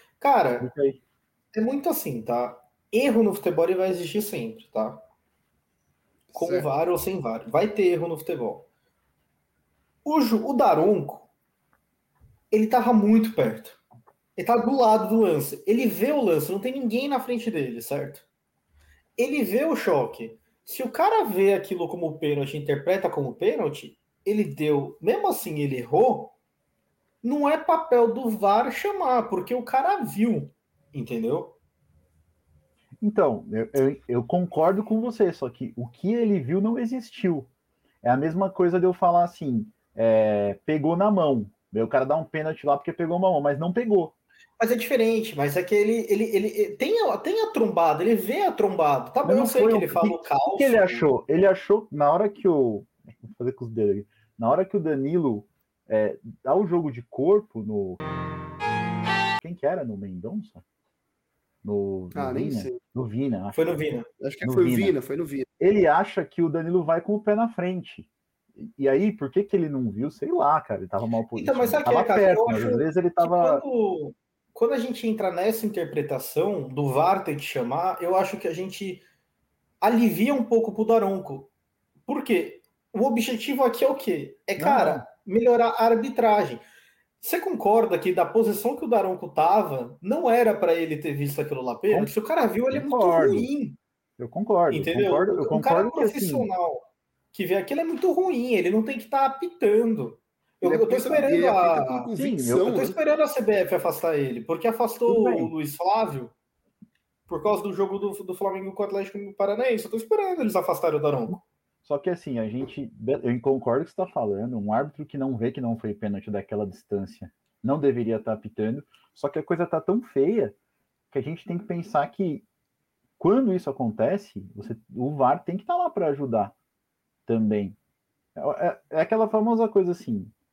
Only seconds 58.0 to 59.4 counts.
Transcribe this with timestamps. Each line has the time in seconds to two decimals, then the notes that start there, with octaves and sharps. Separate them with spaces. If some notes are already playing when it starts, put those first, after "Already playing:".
Already playing: F2 C3 D#3
58.60 A2 F3 G#4 A#4
59.04 G4 A4